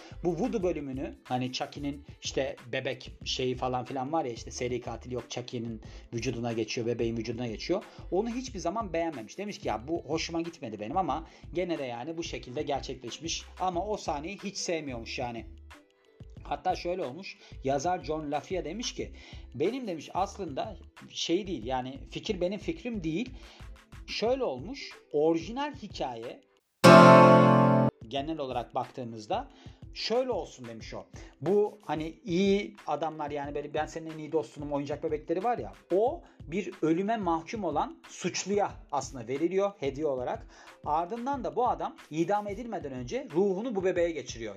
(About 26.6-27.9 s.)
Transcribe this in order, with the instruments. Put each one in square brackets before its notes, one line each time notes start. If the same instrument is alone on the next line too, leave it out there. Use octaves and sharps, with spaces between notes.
[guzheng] C3 F3 A3 C#4 D4 C5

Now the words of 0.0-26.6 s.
Bu Voodoo bölümünü hani Chucky'nin işte bebek şeyi falan filan var ya işte seri katil yok Chucky'nin vücuduna geçiyor bebeğin vücuduna geçiyor. Onu hiçbir zaman beğenmemiş. Demiş ki ya bu hoşuma gitmedi benim ama gene de yani bu şekilde gerçekleşmiş. Ama o sahneyi hiç sevmiyormuş yani. Hatta şöyle olmuş. Yazar John LaFia demiş ki benim demiş aslında şey değil yani fikir benim fikrim değil şöyle olmuş. Orijinal hikaye